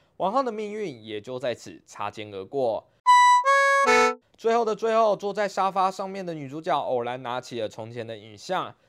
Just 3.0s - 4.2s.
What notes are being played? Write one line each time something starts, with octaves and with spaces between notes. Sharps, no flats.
B5
C#5
B3 A4